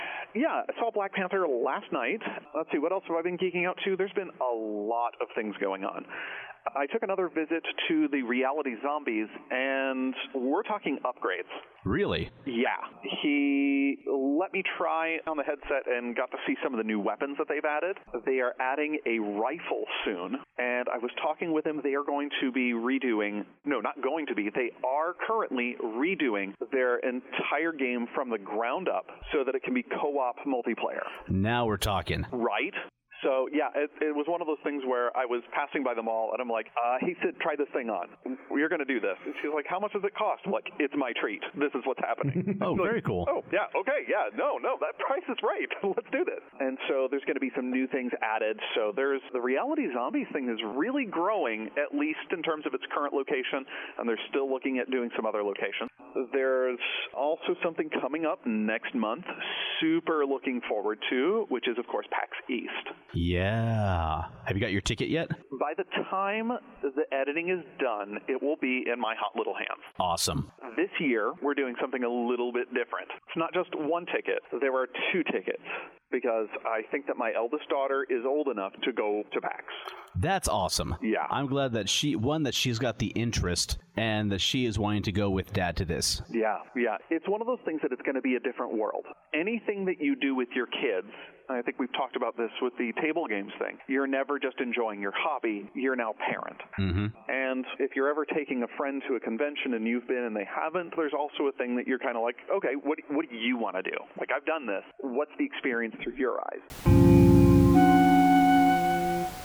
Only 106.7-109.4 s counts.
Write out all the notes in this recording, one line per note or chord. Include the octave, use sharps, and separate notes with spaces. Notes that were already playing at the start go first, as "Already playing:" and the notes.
C2 G2 A#2 F3 C#4
D4 F#5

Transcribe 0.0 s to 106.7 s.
yeah, I saw Black Panther last night. Let's see, what else have I been geeking out to? There's been a lot of things going on. I took another visit to the Reality Zombies, and we're talking upgrades. Really? Yeah, he let me try on the headset and got to see some of the new weapons that they've added. They are adding a rifle soon, and I was talking with him. They are going to be redoing, no, not going to be, they are currently redoing their entire game from the ground up so that it can be co op multiplayer. Now we're talking. Right? So yeah, it, it was one of those things where I was passing by the mall and I'm like, uh, he said, try this thing on. You're going to do this. And she's like, how much does it cost? I'm like, it's my treat. This is what's happening. Oh, Like, very cool. Oh yeah, okay, yeah, no, no, that price is right. Let's do this. And so there's going to be some new things added. So there's the reality zombies thing is really growing, at least in terms of its current location, and they're still looking at doing some other locations. There's also something coming up next month, super looking forward to, which is of course PAX East. Yeah. Have you got your ticket yet? By the time the editing is done, it will be in my hot little hands. Awesome. This year, we're doing something a little bit different. It's not just one ticket, there are two tickets because I think that my eldest daughter is old enough to go to PAX. That's awesome. Yeah. I'm glad that she, one, that she's got the interest and that she is wanting to go with dad to this. Yeah, yeah. It's one of those things that it's going to be a different world. Anything that you do with your kids, I think we've talked about this with the table games thing, you're never just enjoying your hobby, you're now parent. Mm-hmm. And if you're ever taking a friend to a convention and you've been and they haven't, there's also a thing that you're kind of like, okay, what, what do you want to do? Like, I've done this. What's the experience through your eyes?